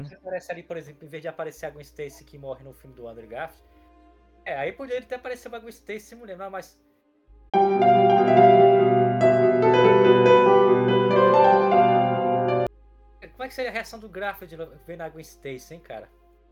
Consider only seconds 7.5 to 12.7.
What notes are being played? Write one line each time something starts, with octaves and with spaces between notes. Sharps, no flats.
G3 G5
B2
F5
G3
G5
B2
E5
G3 F5
G3
B2
B2
B2 E5
B2
B2 A4
B4
G3 A4
B2 B4
B2 B4
G3 G4
B2
G3 B4
G3 D5
C5
G3 A5
G5
G3
B2 F5
B2
B2
B2
D5